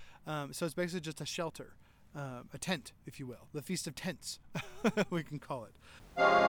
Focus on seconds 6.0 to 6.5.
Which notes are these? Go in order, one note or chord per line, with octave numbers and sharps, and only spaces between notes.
C3 F3 G#3 C#4 F5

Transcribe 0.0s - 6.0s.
Um, so it's basically just a shelter uh, a tent, if you will, the Feast of Tents, we can call it.